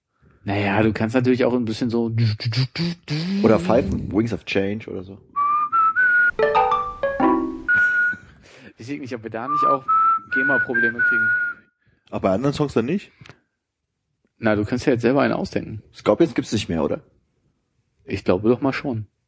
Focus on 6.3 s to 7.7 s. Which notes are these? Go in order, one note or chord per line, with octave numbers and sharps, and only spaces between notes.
A4 D5
B4 G5 A5 A#5 D#6
D6
C#5
C4 D#4 E4 F#4